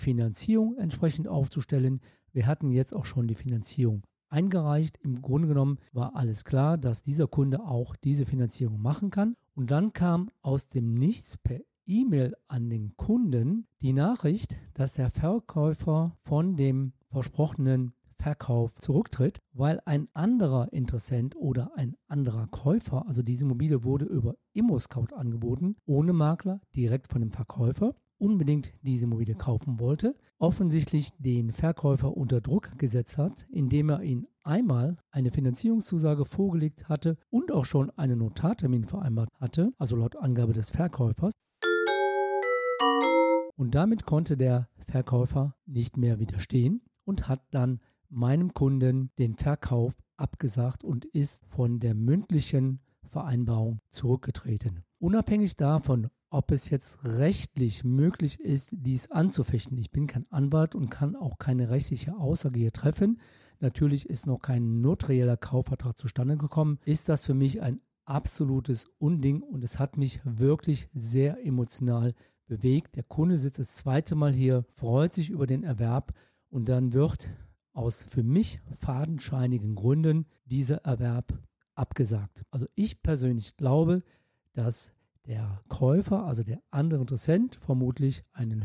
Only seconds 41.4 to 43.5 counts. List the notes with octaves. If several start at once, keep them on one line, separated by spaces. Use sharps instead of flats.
F4 A4
G4 C#5 G#5
B4 E6
C#4 A#4 F#5 B5 D6
E4 C5 A#5